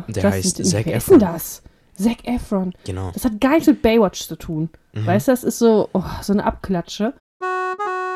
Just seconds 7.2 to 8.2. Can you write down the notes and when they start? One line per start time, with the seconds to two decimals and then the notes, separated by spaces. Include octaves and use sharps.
7.42 F#4
7.79 G#4
7.86 F#4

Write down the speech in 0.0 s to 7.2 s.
Der heißt Zac wer Efron. Ist denn das? Zac Efron. Genau. Das hat gar nichts mit Baywatch zu tun. Weißt du, das ist so, oh, so eine Abklatsche.